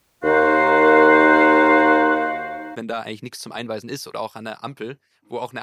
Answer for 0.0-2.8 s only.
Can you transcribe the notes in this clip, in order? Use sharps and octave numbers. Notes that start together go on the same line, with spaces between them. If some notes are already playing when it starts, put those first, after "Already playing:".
D#2 D#3 D#4 F#4 C5 F5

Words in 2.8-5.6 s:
wenn da eigentlich nichts zum Einweisen ist oder auch an der Ampel, wo auch eine